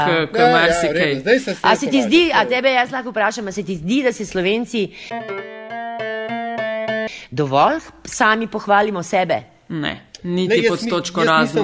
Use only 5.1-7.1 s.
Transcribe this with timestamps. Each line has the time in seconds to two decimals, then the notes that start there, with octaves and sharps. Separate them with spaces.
5.11 A#3
5.20 A3
5.28 G3
5.38 A3
5.70 A#3
5.99 A3
6.29 A#3
6.58 A3
6.88 A3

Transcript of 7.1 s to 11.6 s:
dovolj sami pohvalimo sebe? Ne, niti jaz pod mi- točko jaz razno.